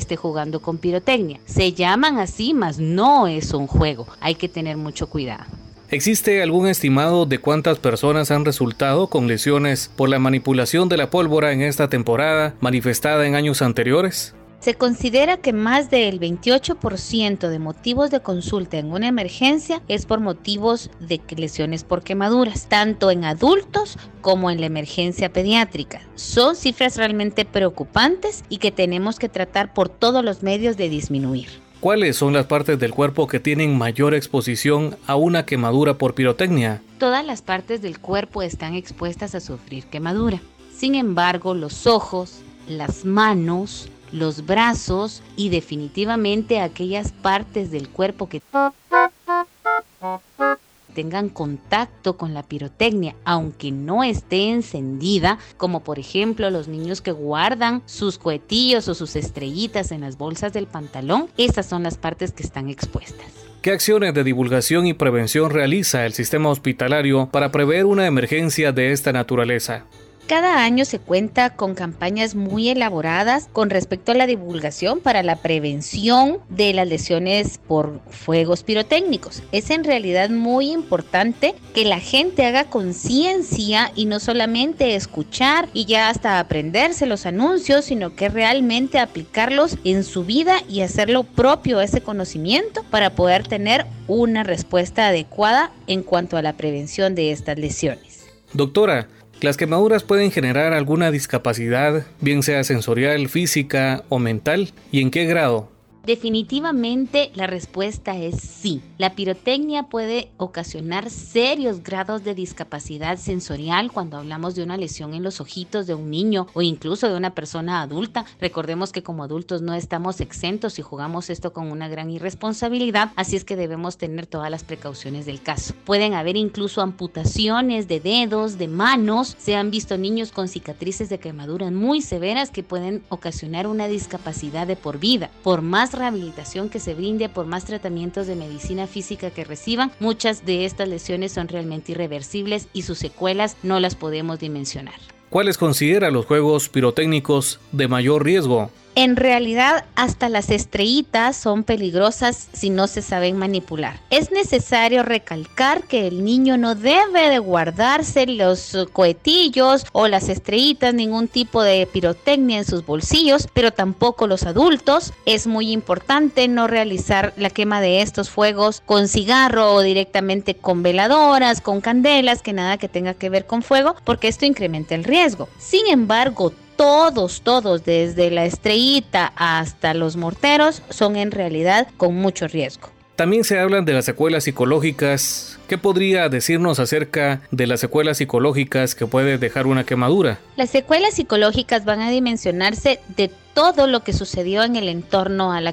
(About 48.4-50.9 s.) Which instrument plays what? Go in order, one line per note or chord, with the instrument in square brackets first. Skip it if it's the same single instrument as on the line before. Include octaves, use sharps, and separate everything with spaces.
[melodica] C#4
F4 B4 F#5
F4
A4 F5
F#3
C#4 G#4 C#5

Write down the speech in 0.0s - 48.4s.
esté jugando con pirotecnia. Se llaman así, mas no es un juego hay que tener mucho cuidado. ¿Existe algún estimado de cuántas personas han resultado con lesiones por la manipulación de la pólvora en esta temporada manifestada en años anteriores? Se considera que más del 28% de motivos de consulta en una emergencia es por motivos de lesiones por quemaduras, tanto en adultos como en la emergencia pediátrica. Son cifras realmente preocupantes y que tenemos que tratar por todos los medios de disminuir. ¿Cuáles son las partes del cuerpo que tienen mayor exposición a una quemadura por pirotecnia? Todas las partes del cuerpo están expuestas a sufrir quemadura. Sin embargo, los ojos, las manos, los brazos y definitivamente aquellas partes del cuerpo que